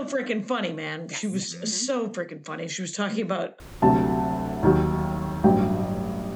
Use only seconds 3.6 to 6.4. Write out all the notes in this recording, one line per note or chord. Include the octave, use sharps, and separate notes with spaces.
D2 C3 F#3 A5
D#2 D#3 F#3
A1 G2 F#3 G5